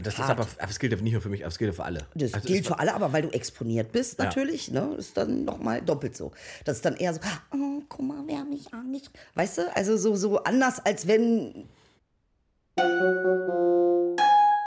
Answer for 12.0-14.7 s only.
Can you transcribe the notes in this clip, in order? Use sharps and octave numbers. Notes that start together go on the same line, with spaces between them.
F3 F#5
F#3
F#3
F3
G#5